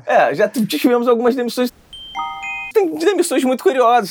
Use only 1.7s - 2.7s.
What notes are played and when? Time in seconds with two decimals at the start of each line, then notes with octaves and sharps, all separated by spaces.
1.93 G7
2.15 G5 A#5 D#6 C7
2.43 C7 D#7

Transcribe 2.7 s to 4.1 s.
Tem demissões muito curiosas.